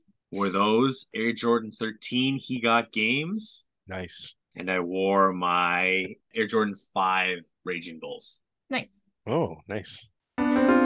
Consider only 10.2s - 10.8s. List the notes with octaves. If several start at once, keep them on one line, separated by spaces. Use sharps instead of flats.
B3 D4
C4
F4